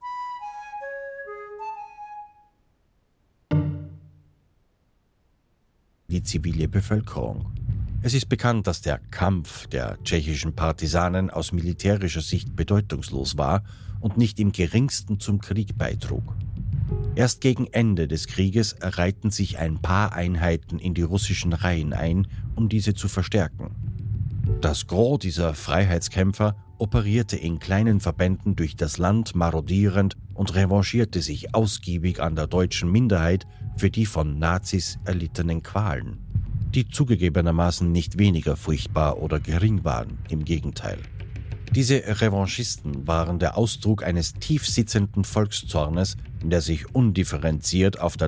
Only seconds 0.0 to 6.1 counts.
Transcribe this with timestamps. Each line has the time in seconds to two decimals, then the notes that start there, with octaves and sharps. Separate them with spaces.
0.02 B5
0.40 G#5
0.81 C#5
1.26 G#4
1.59 A5
1.75 G#5
3.51 F#2 D3 D#3 D4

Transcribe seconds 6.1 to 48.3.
die zivile Bevölkerung. Es ist bekannt, dass der Kampf der tschechischen Partisanen aus militärischer Sicht bedeutungslos war und nicht im geringsten zum Krieg beitrug. Erst gegen Ende des Krieges reihten sich ein paar Einheiten in die russischen Reihen ein, um diese zu verstärken. Das Gros dieser Freiheitskämpfer operierte in kleinen Verbänden durch das Land marodierend und revanchierte sich ausgiebig an der deutschen Minderheit für die von Nazis erlittenen Qualen, die zugegebenermaßen nicht weniger furchtbar oder gering waren, im Gegenteil. Diese Revanchisten waren der Ausdruck eines tiefsitzenden Volkszornes, der sich undifferenziert auf der